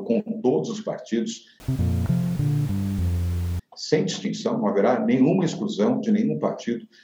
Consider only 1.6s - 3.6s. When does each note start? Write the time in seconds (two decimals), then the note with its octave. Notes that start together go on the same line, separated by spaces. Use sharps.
1.68 C3
1.79 F2 A#2
2.09 C3 F3
2.39 A#2 D3
2.69 G2
2.98 F2